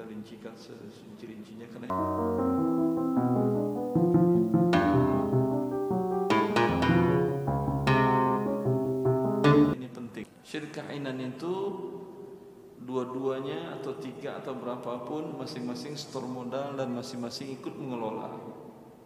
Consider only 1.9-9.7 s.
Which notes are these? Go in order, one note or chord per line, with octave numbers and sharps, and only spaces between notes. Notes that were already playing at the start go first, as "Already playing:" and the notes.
Already playing: F#2
D#4
A#3
C4
E3
E4
C4
B2
G#3
D4
B3
F3
F3
A2
F3
E2 G2
C3
G#3
C3
D4
G4
F#3
G4
A2 G#3
G#3
A#2
F2
B2
F3
C#3
C#3
C#2
C#2
C3 G#3
F#4
G#3
C#4
C3
C3
C3
G#3
D#2 D3